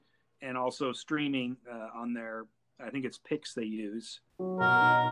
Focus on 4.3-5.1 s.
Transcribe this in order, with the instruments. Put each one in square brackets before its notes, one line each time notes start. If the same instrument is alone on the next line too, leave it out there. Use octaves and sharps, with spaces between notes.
[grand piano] F#3
[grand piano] B2 [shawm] A#4
[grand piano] D#4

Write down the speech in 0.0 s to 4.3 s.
and also streaming uh, on their I think it's Pix they use.